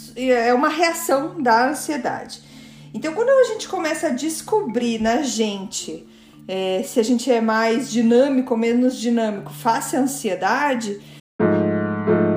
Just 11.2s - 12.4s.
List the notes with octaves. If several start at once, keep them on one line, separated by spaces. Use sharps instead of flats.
G#2 F3 A3
G#2 F3 A3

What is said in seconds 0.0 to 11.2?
é, é uma reação da ansiedade. Então, quando a gente começa a descobrir na gente é, se a gente é mais dinâmico ou menos dinâmico face à ansiedade,